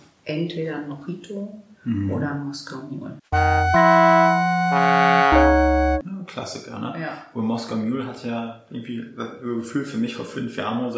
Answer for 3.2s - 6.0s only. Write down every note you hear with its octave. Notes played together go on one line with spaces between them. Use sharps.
F2 D#3 F#5
F3 E4 C6 A#6
C#3
C#2 D#4 C#5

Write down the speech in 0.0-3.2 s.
entweder ein Mojito oder ein Moskau Mule.